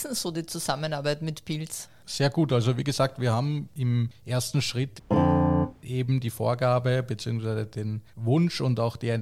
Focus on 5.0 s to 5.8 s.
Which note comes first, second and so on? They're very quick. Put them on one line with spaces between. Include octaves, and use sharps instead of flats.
G#2 D3 F2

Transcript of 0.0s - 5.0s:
denn so die Zusammenarbeit mit Pilz? Sehr gut. Also wie gesagt, wir haben im ersten Schritt